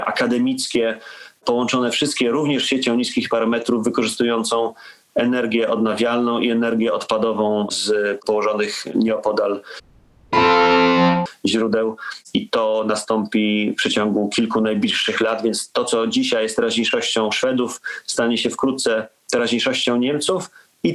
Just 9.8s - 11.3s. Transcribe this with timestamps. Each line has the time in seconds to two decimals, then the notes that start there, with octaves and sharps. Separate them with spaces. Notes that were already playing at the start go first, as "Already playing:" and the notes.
10.33 C4 F4 A4 B5
10.95 F3